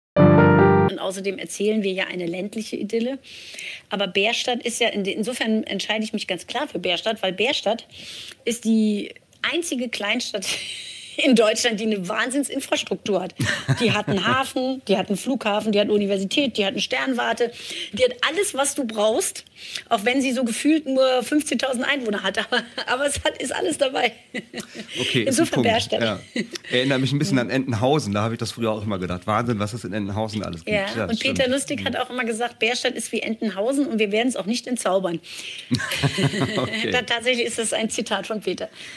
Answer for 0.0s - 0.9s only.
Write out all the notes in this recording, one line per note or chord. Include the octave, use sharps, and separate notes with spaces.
G2 D3 F3 D5
A#4
G4